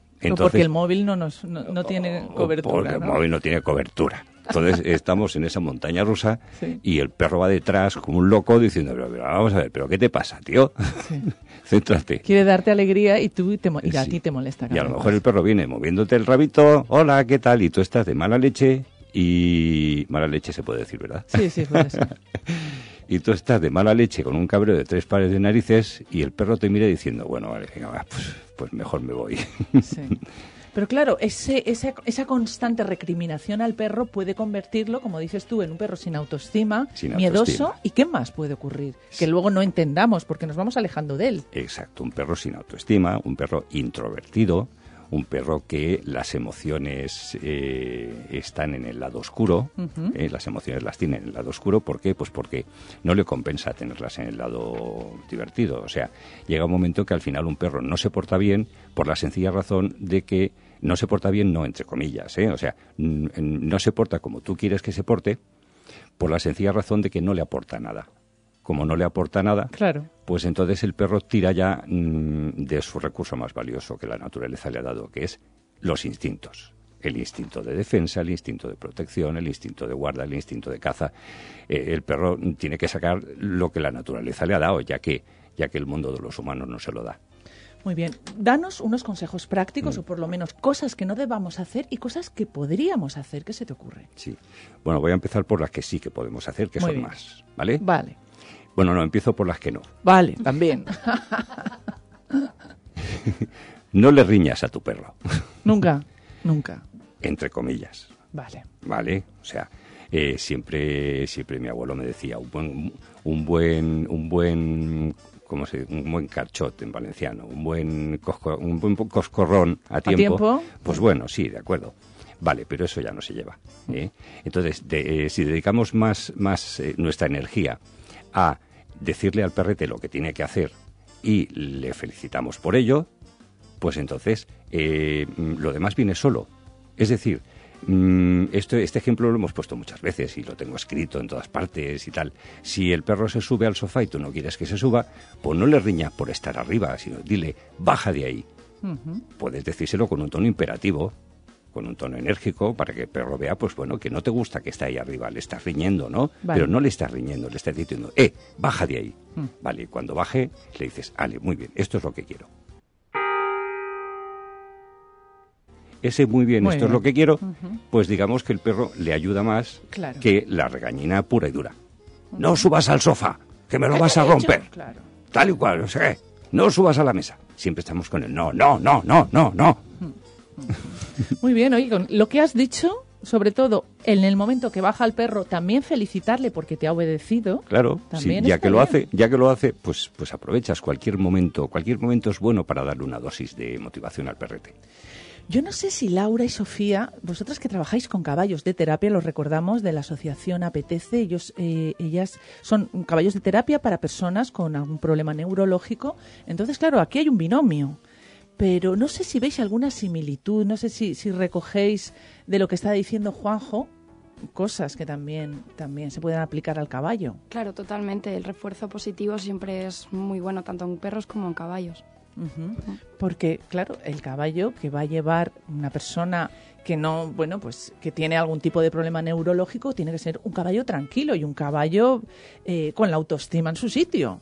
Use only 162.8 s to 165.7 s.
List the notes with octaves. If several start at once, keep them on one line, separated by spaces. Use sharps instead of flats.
G4 G#4 A#4